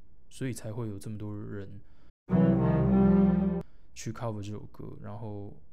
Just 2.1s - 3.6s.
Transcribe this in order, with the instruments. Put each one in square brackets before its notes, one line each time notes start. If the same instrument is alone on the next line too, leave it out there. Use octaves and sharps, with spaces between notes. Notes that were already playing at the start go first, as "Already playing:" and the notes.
[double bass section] C2 C3 E3 F#3
D#3 F3
F3 G3